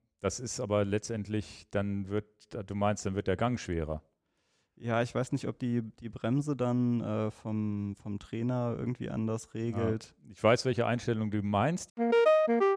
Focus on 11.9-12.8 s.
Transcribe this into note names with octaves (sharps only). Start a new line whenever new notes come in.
A#3
A#4
D#5
A#3
G4